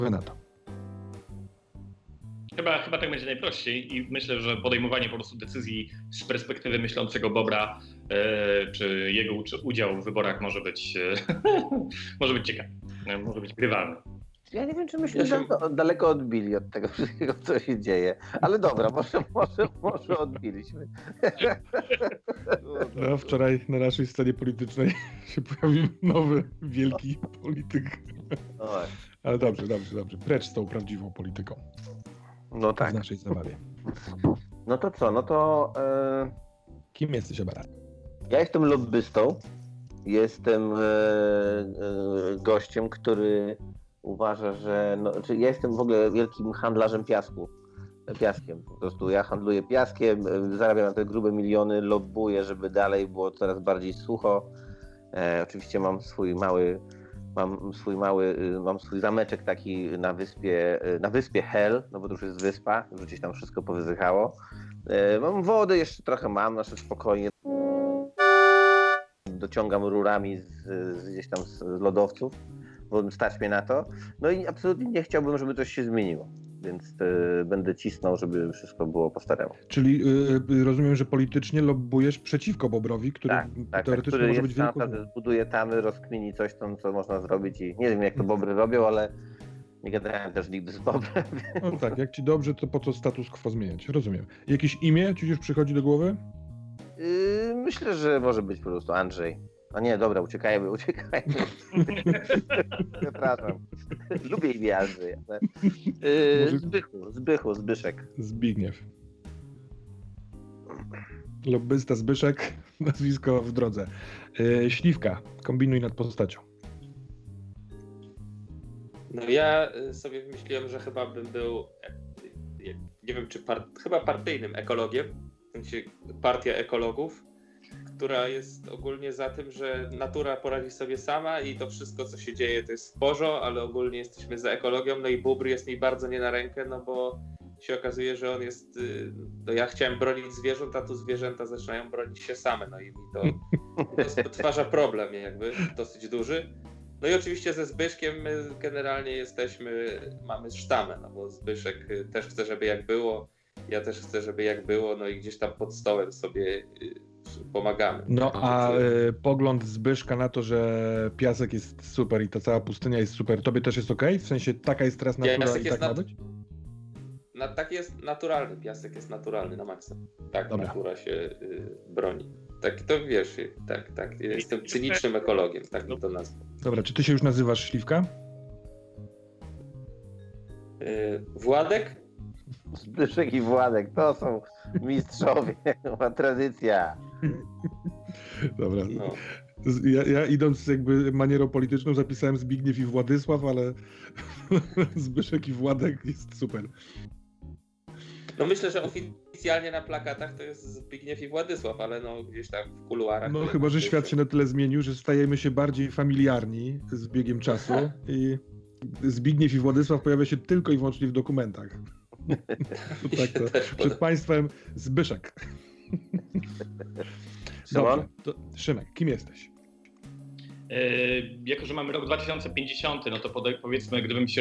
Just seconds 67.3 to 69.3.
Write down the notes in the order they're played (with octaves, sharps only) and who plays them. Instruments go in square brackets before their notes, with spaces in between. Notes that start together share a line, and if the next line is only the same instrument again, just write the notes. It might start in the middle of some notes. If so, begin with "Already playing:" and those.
[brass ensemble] C2 G#2 C#4
[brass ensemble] G4 [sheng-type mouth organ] D5 F#5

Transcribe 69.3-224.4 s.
dociągam rurami z, z gdzieś tam z lodowców, bo stać mnie na to. No i absolutnie nie chciałbym, żeby coś się zmieniło, więc e, będę cisnął, żeby wszystko było po staremu. Czyli y, y, rozumiem, że politycznie lobbujesz przeciwko Bobrowi, który Tak, tak, teoretycznie który może być wielką... zbuduje tamy, rozkmini coś tam, co można zrobić i nie wiem jak to bobry robią, ale nie gadałem też nigdy z bobrem. No tak, jak ci dobrze, to po co status quo zmieniać? Rozumiem. Jakieś imię ci już przychodzi do głowy? Yy, myślę, że może być po prostu Andrzej. A nie, dobra, uciekajmy, uciekajmy. Przepraszam. Lubię imię Andrzej. Ale... Yy, Może- Zbychu, Zbychu, Zbyszek. Zbigniew. Lobbysta Zbyszek, nazwisko w drodze. Y, Śliwka, kombinuj nad postacią. No ja y, sobie wymyśliłem, że chyba bym był, e, nie, wiem czy par, chyba partyjnym ekologiem, w sensie partia ekologów, która jest ogólnie za tym, że natura poradzi sobie sama i to wszystko co się dzieje to jest w ale ogólnie jesteśmy za ekologią, no i bubr jest mi bardzo nie na rękę, no bo się okazuje, że on jest. y, No ja chciałem bronić zwierząt, a tu zwierzęta zaczynają bronić się same. No i mi to, to stwarza problem, jakby dosyć duży. No i oczywiście ze Zbyszkiem my generalnie jesteśmy, mamy sztamę, no bo Zbyszek y, też chce, żeby jak było, ja też chcę, żeby jak było, no i gdzieś tam pod stołem sobie y, pomagamy. No a y, pogląd Zbyszka na to, że piasek jest super i ta cała pustynia jest super, tobie też jest ok? W sensie taka jest teraz natura Piasek i jest tak ma być? Na, tak jest naturalny, piasek jest naturalny na maksa. Tak Dobra. natura się y, broni. Tak to wiesz, tak, tak. Jestem cynicznym ekologiem, tak bym to nazwał. Dobra, czy ty się już nazywasz Śliwka? Y, Władek? Zbyszek i Władek, to są mistrzowie, ma tradycja. Dobra. No. Ja, ja idąc jakby manierą polityczną zapisałem Zbigniew i Władysław, ale Zbyszek i Władek jest super. no myślę, że oficjalnie na plakatach to jest Zbigniew i Władysław, ale no gdzieś tam w kuluarach. No chyba, że świat się na tyle zmienił, że stajemy się bardziej familiarni z biegiem czasu i Zbigniew i Władysław pojawia się tylko i wyłącznie w dokumentach. Tak to. Przed państwem Zbyszek. Dobrze, to Szymek, kim jesteś? E, jako, że mamy rok 2050, no to pode- powiedzmy, gdybym się